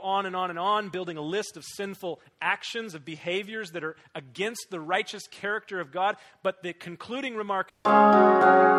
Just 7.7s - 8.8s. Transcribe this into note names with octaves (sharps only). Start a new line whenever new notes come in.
G#3 C#4 G#4 C#5 F5
F#3
F#3 C#4 G#4 C#5 F5